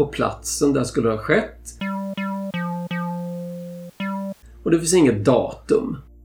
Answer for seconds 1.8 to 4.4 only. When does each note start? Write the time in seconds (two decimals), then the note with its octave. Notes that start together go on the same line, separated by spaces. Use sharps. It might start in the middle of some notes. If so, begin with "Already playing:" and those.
1.81 G3
2.17 G3
2.54 F3
2.91 F3
4.00 G3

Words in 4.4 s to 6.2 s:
och det finns inget datum.